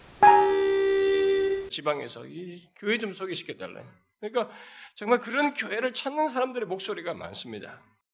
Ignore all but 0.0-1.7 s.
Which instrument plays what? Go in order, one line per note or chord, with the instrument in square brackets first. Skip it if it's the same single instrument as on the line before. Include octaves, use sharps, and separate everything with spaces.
[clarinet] G4 [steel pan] G#5 A#5
[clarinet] G4